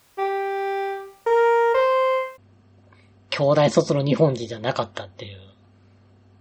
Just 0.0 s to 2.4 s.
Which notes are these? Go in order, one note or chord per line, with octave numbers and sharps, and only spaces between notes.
G4
A#4
C5